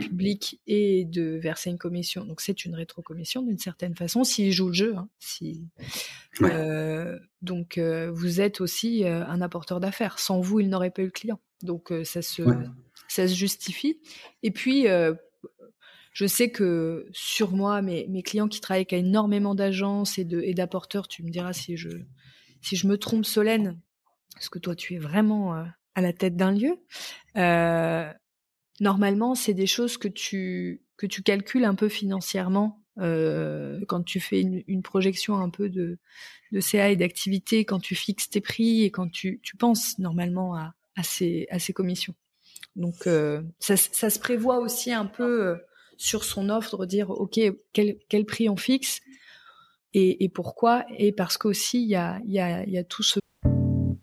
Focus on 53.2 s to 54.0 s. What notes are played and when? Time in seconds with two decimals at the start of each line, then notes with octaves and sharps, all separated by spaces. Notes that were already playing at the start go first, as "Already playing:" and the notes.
53.45 F#2 C3 A3 D4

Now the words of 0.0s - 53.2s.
publics et de verser une commission. Donc c'est une rétrocommission d'une certaine façon s'ils jouent le jeu. Hein, si ouais. euh, donc euh, vous êtes aussi euh, un apporteur d'affaires. Sans vous, il n'aurait pas eu le client. Donc ça se ouais. ça se justifie. Et puis je sais que sur moi, mes, mes clients qui travaillent avec énormément d'agences et de et d'apporteurs, tu me diras si je si je me trompe, Solène, parce que toi tu es vraiment à la tête d'un lieu. Euh, normalement, c'est des choses que tu que tu calcules un peu financièrement euh, quand tu fais une, une, projection un peu de de CA et d'activité, quand tu fixes tes prix et quand tu tu penses normalement à à ces à ces commissions. Donc euh, ça ça se prévoit aussi un peu euh, sur son offre dire ok quel quel prix on fixe et, et pourquoi et parce qu'aussi il y a y a y a tout ce